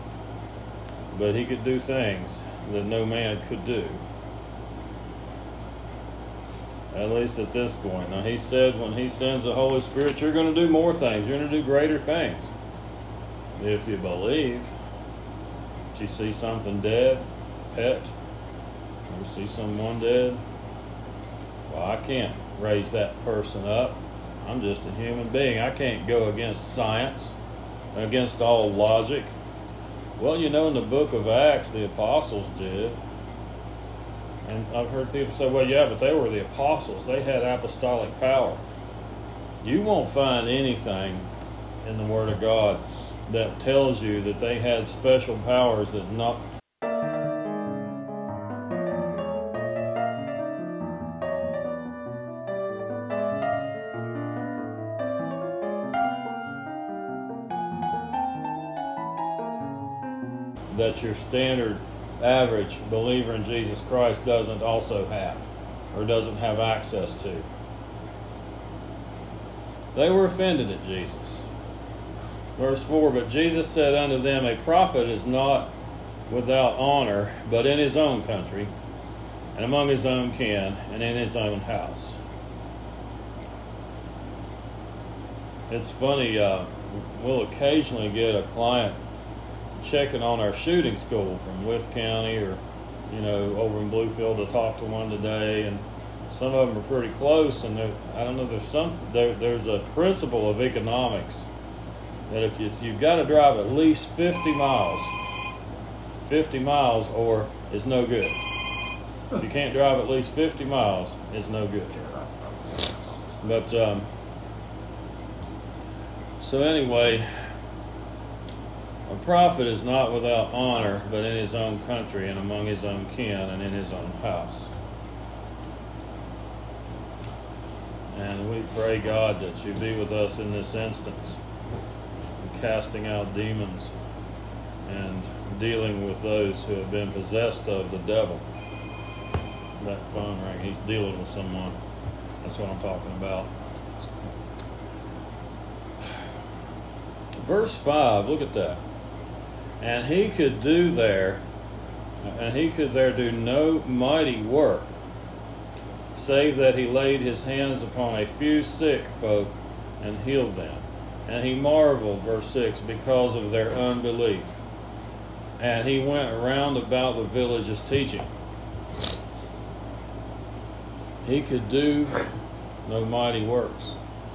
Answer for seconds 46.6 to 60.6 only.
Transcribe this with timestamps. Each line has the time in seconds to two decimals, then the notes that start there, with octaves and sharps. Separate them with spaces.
46.82 A#3 D5 E5
47.02 D#3
47.13 D5 E5
47.24 D#3
47.45 G#3
47.66 C#3
47.87 C#3
48.08 G#3
48.28 G#2
48.50 B3
48.71 F3 C#5 D#5
48.87 E2 D5
49.01 D5
49.13 G#3
49.18 C#5
49.33 A3
49.54 A#2 C#5 D#5
49.76 A#2 D5 E5
49.96 A#3 D#5 F5
50.17 C#3
50.27 D5 E5
50.38 D#4
50.59 F3
50.80 E2
51.00 E2
51.22 F#3 C#5 D#5
51.42 E2
51.54 D5
51.64 B3
51.85 B3
52.06 B2
52.27 E4
52.47 G3 D5
52.69 A2
52.79 D5
52.90 B3
53.10 G#3 D5 E5
53.32 C#3
53.42 D#5 F5
53.52 C#3
53.74 A3
53.94 A#2
54.15 D4
54.36 B3
54.57 A2
54.78 E4
54.99 C4 D5
55.19 E3
55.31 C#5
55.41 F4
55.62 G#3 D5
55.83 C3
55.93 F5 G5
56.04 B3
56.25 A#3
56.46 C#3
56.66 D#4
56.88 G3
57.08 C3
57.29 A#3
57.50 F3 F#5 G#5
57.71 E2
57.82 F#5 G#5
57.93 A#3
58.13 C4 G5 A5
58.35 D#3
58.44 G5 A5
58.56 E4
58.76 C#4 F#5 G#5
58.96 E3 A5 B5
59.17 E4 G#5 A#5
59.39 A#3
59.60 C#3
59.81 C#3
60.02 C4
60.22 B2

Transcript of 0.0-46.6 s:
But he could do things that no man could do. At least at this point. Now, he said when he sends the Holy Spirit, you're going to do more things. You're going to do greater things. If you believe. Did you see something dead, pet? You see someone dead? Well, I can't raise that person up. I'm just a human being. I can't go against science, against all logic. Well, you know, in the book of Acts, the apostles did. And I've heard people say, well, yeah, but they were the apostles. They had apostolic power. You won't find anything in the Word of God that tells you that they had special powers that not